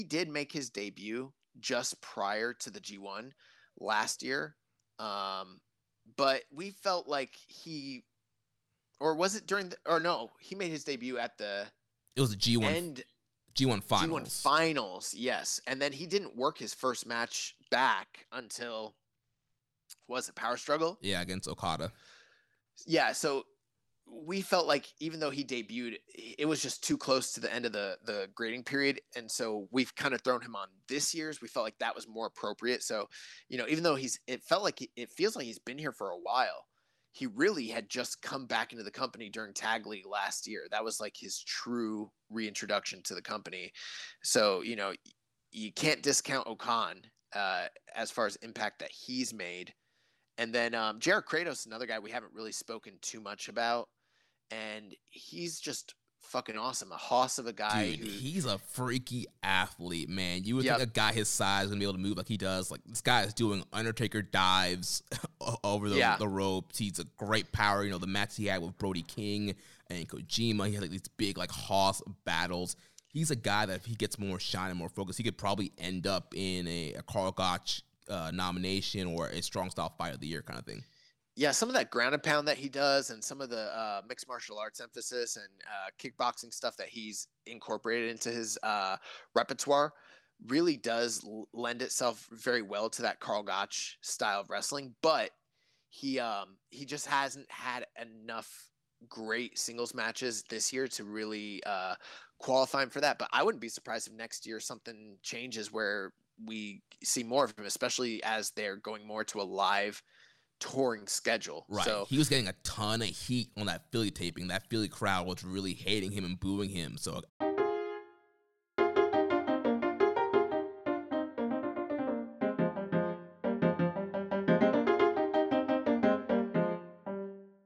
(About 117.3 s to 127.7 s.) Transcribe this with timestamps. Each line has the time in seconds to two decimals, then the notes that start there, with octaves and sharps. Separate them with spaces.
117.40 D#4 G4
117.58 F4 G#4
118.78 F4 G#4
118.96 F4 G#4
119.13 D#4 G4
119.30 D4 F4
119.47 C4 D#4
119.64 A#3 D4
119.82 D4 F4
120.00 F4 G#4
120.16 G4 A#4
120.33 F4 G#4
120.51 D#4 G4
120.86 D4 F4
121.11 C4 D#4
121.38 A#3 D4
121.51 C4 D#4
121.63 D4 F4
121.76 D4 F4
121.90 D4
121.98 C4
122.07 A#3 D4
122.41 G#3 C4
122.58 F3 G#3
122.76 G3
122.92 F3 G#3
123.44 G3 A#3
123.62 F3 G#3
123.79 F3
123.96 G3
124.14 G3
124.31 G3
124.48 F3 G#3
124.61 G#3 C4
124.73 A#3 D4
124.87 F4 G#4
124.99 F4 G#4
125.16 D#4 G4
125.34 D#4 G4
125.51 C4 D#4
125.68 C4 D#4
125.86 A#3 D4
126.03 G#3 C4
126.29 G3 A#3
126.54 F3 G#3
127.06 G3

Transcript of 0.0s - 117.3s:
did make his debut just prior to the G1 last year. Um, but we felt like he, or was it during the, or no, he made his debut at the It was a G1 end G1 finals. G1 finals, yes, and then he didn't work his first match back until was it Power Struggle? yeah, against Okada. Yeah, so we felt like even though he debuted, it was just too close to the end of the the grading period, and so we've kind of thrown him on this year's. We felt like that was more appropriate. So, you know, even though he's, it felt like he, it feels like he's been here for a while. He really had just come back into the company during Tag League last year. That was like his true reintroduction to the company. So, you know, you can't discount O-Khan uh, as far as impact that he's made. And then um, Jared Kratos, another guy we haven't really spoken too much about, and he's just fucking awesome. A hoss of a guy. Dude, who, he's a freaky athlete, man. You would Yep. think a guy his size gonna be able to move like he does. Like this guy is doing Undertaker dives over the, Yeah. the ropes. He's a great power. You know the match he had with Brody King and Kojima. He had like these big like hoss battles. He's a guy that if he gets more shine and more focus, he could probably end up in a, a Karl Gotch uh, nomination or a Strong Style Fight of the Year kind of thing. Yeah, some of that ground and pound that he does, and some of the uh, mixed martial arts emphasis and uh, kickboxing stuff that he's incorporated into his uh, repertoire really does lend itself very well to that Karl Gotch style of wrestling. But he um, he just hasn't had enough great singles matches this year to really uh, qualify him for that. But I wouldn't be surprised if next year something changes where we see more of him, especially as they're going more to a live touring schedule. Right. So he was getting a ton of heat on that Philly taping. That Philly crowd was really hating him and booing him. So